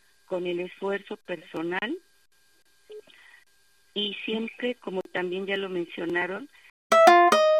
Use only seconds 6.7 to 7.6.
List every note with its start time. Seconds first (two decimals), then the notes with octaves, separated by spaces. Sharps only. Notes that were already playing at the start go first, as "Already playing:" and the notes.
6.92 E5
7.07 F4
7.32 D#5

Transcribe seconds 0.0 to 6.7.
con el esfuerzo personal y siempre, como también ya lo mencionaron,